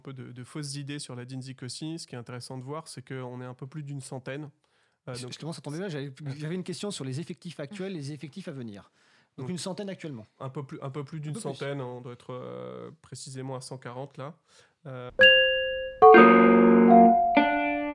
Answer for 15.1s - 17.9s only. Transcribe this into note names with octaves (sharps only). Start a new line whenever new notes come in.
C5 G#6 F7
A4 F#5 C#6
F#3 A#3 F4 D#6 G6
F5 F#5
D4